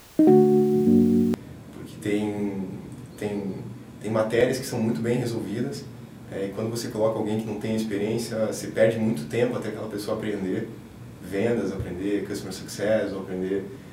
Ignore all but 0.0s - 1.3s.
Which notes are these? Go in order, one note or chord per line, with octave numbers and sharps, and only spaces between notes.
D#4
D3 A3 D4 F#4
G2 F#3 A#3 D4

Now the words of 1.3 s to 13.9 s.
Porque tem, tem, tem matérias que são muito bem resolvidas, é, e quando você coloca alguém que não tem experiência, você perde muito tempo até aquela pessoa aprender vendas, aprender customer success, ou aprender